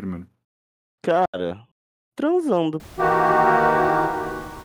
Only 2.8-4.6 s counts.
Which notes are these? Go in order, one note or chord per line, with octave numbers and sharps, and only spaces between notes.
D#3 E3 A#3 F#4 G4